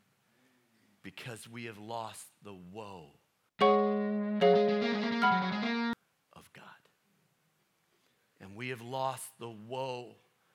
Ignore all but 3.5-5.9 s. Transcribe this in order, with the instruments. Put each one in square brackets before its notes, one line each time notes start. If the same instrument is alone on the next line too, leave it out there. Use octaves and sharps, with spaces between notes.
[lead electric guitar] G#3 [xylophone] G#4 C#5 F#5 C#6
[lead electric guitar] F#3 [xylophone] G#4 C#5 F5
[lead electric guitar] G#3
G#3
A#3
G#3
A#3
A#3
[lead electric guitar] G#3 [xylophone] F#5 B5 F6
[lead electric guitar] F#3
F#3
G#3
A#3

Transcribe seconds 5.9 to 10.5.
of God. And we have lost the woe